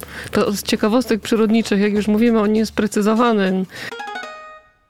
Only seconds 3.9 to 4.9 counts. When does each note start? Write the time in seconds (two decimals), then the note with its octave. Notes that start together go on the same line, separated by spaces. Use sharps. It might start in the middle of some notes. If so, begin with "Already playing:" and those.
3.91 A#4
3.99 G#5
4.07 G#4
4.15 F#5
4.23 D#5